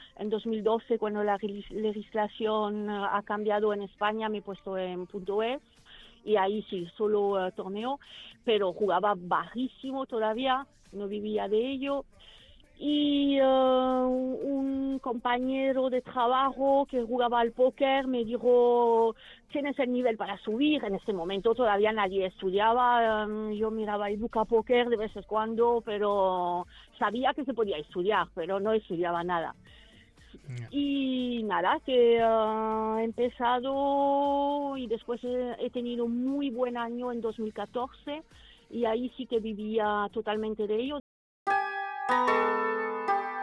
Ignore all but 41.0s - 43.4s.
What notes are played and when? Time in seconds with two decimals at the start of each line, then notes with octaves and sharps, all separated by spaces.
41.47 G4 G#5
42.09 B3 A#5
42.27 G#3 A4 C#6
43.08 G4